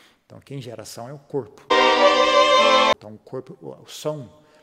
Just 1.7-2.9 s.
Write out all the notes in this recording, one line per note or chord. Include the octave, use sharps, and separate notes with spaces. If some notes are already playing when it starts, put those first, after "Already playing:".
Already playing: B3 D#4 G4 A#4 C5
C5 D5
A3 C4 E4 A4